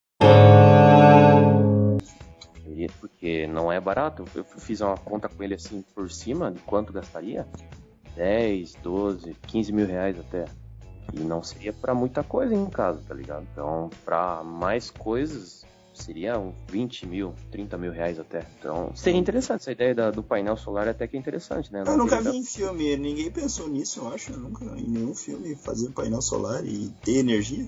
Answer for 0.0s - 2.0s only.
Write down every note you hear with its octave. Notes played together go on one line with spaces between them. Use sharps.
G#2 D3 C#4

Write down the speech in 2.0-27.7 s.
entendi. Porque não é barato. Eu fiz uma conta com ele assim por cima de quanto gastaria. 10, 12, 15 mil reais até. E não seria para muita coisa em casa, tá ligado? Então, para mais coisas, seria uns 20 mil, 30 mil reais até. Então, seria interessante essa ideia da, do painel solar, até que é interessante, né? Não eu nunca vi em filme, ninguém pensou nisso, eu acho. Eu nunca, em nenhum filme, fazer um painel solar e ter energia.